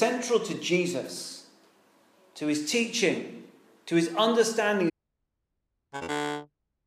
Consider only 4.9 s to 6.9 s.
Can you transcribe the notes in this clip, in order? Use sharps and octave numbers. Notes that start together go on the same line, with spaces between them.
C#3
E2
D3